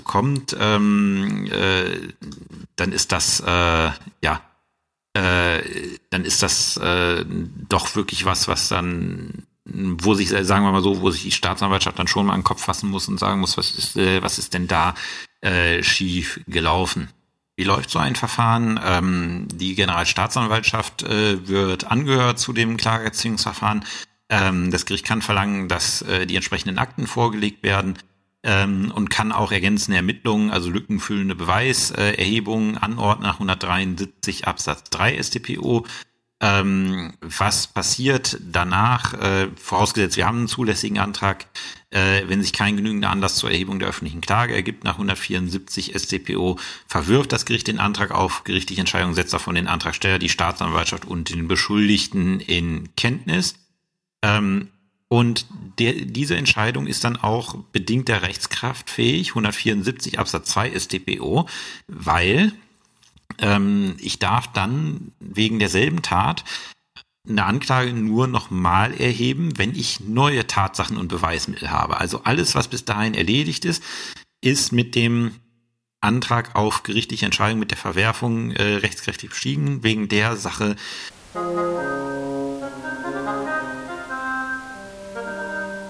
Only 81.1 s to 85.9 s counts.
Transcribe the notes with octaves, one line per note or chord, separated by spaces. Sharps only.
F3 G#3 G#4
G#3 G#4
C#3 D#4
C3 C#4
D#4
C#3 F4
G4
G#3 G#4
C3 D#4 D#5
F4 F5
C4 C5
G3
A#3 A#4
D#4
D#4
D#4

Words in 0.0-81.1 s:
kommt, ähm, äh, dann ist das äh, ja, äh, dann ist das äh, doch wirklich was, was dann wo sich, sagen wir mal so, wo sich die Staatsanwaltschaft dann schon mal an den Kopf fassen muss und sagen muss, was ist, äh, was ist denn da äh, schief gelaufen? Wie läuft so ein Verfahren? Ähm, die Generalstaatsanwaltschaft äh, wird angehört zu dem Klageerziehungsverfahren. Ähm, das Gericht kann verlangen, dass äh, die entsprechenden Akten vorgelegt werden ähm, und kann auch ergänzende Ermittlungen, also lückenfüllende Beweiserhebungen anordnen nach 173 Absatz 3 StPO ähm, was passiert danach, äh, vorausgesetzt wir haben einen zulässigen Antrag, äh, wenn sich kein genügender Anlass zur Erhebung der öffentlichen Klage ergibt nach 174 StPO, verwirft das Gericht den Antrag auf. Gerichtliche Entscheidung, setzt davon den Antragsteller, die Staatsanwaltschaft und den Beschuldigten in Kenntnis. Ähm, und der, diese Entscheidung ist dann auch bedingt der Rechtskraft fähig, 174 Absatz 2 StPO, weil ähm, ich darf dann wegen derselben Tat eine Anklage nur nochmal erheben, wenn ich neue Tatsachen und Beweismittel habe. Also alles, was bis dahin erledigt ist, ist mit dem Antrag auf gerichtliche Entscheidung mit der Verwerfung äh, rechtskräftig bestiegen. Wegen der Sache